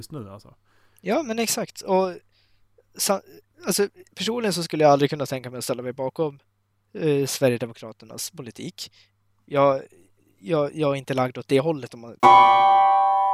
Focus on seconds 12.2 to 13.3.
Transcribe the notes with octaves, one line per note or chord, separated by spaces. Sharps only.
D5 G5 B5 C#6